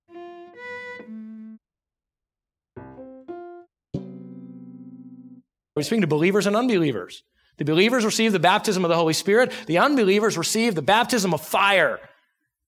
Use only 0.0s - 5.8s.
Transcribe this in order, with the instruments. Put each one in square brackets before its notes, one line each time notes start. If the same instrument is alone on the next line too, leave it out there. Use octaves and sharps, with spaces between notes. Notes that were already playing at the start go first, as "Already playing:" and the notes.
[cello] F4
B4
A3
[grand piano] C2
C4
F4
[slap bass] C3 F#3 B3 C4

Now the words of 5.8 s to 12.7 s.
He's speaking to believers and unbelievers. The believers receive the baptism of the Holy Spirit. The unbelievers receive the baptism of fire.